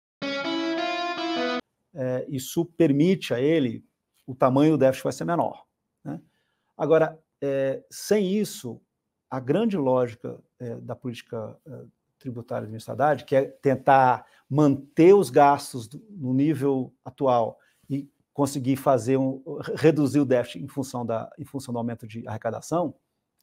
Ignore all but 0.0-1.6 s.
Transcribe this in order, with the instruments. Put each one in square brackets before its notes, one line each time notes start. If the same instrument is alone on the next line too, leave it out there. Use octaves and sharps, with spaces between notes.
[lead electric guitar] C#4
E4
F4
E4
B3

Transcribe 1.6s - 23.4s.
É, isso permite a ele, o tamanho do déficit vai ser menor. Né? Agora, é, sem isso, a grande lógica da política tributária do Estado, que é tentar manter os gastos no nível atual e conseguir fazer um, reduzir o déficit em função, da, em função do aumento de arrecadação,